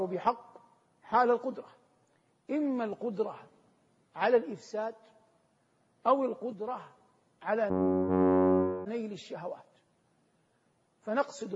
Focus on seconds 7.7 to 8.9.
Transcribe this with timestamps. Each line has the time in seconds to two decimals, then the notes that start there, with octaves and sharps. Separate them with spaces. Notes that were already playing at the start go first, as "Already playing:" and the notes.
Already playing: F#2
8.09 F#2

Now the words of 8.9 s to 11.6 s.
نيل الشهوات. فنقصد